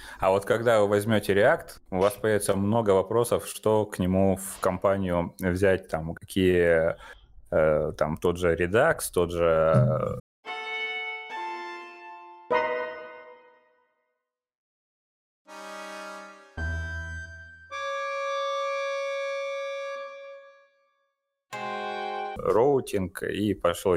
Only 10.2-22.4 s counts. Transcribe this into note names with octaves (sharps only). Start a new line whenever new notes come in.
A4 F#5
F4 A5
B4 D#5 A#5 C6
G3 C#4 D#4
E2 E4 G6
C#5 D6
G#3 F#4 C5 G5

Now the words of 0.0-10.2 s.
А вот когда вы возьмете React, у вас появится много вопросов, что к нему в компанию взять, там, какие э, там тот же Redux, тот же